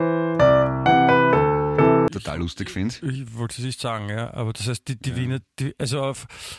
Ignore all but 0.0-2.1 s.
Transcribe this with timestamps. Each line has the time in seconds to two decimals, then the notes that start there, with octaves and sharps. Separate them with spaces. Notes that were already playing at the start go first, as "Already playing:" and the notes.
Already playing: E3 C5
0.39 C2 D5
0.86 C3 E3 F#5
1.09 B4
1.33 D2 A4
1.78 C3 E3 A4